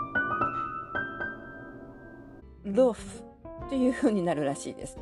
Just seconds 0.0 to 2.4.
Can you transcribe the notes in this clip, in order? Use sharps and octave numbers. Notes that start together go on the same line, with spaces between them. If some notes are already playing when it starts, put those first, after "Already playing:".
Already playing: D6
F#6
D#6
E6
G6
G6